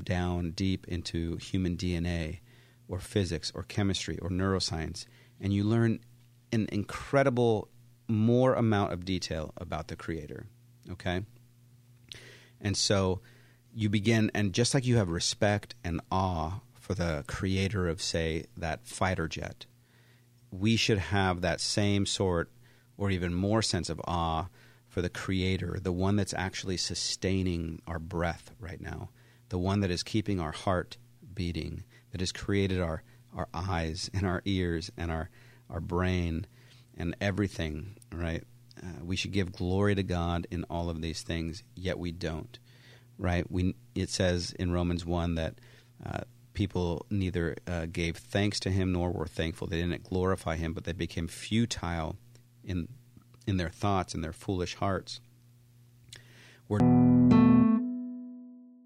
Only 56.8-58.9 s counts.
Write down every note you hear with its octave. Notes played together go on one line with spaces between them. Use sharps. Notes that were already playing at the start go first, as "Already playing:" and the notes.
Already playing: E2 B2
A3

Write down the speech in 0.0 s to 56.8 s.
down deep into human DNA, or physics, or chemistry, or neuroscience, and you learn an incredible more amount of detail about the creator. Okay, and so you begin, and just like you have respect and awe for the creator of, say, that fighter jet, we should have that same sort or even more sense of awe for the creator, the one that's actually sustaining our breath right now, the one that is keeping our heart beating, that has created our, our eyes and our ears and our, our brain and everything, right? uh, we should give glory to God in all of these things, yet we don't. Right? We it says in Romans one that uh, people neither uh, gave thanks to Him nor were thankful. They didn't glorify Him, but they became futile in in their thoughts and their foolish hearts were